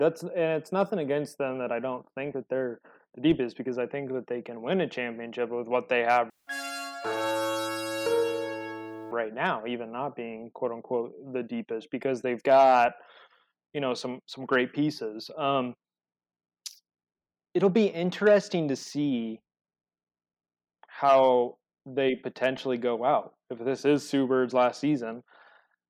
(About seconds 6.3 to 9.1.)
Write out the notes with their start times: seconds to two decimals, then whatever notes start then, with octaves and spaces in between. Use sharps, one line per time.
6.49 C#4 F5 G#6
7.04 A2 A3 A4 C#5
8.06 A#4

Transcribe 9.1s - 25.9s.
right now, even not being quote unquote the deepest, because they've got you know some some great pieces. Um, it'll be interesting to see how they potentially go out if this is Sue Bird's last season.